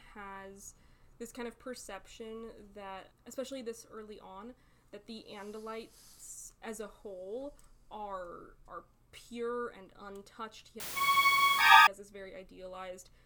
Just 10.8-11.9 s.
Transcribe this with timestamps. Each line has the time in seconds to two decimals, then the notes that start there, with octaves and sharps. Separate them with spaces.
10.92 C#6
11.56 G5 A5 A#5 D6 D#6 G#6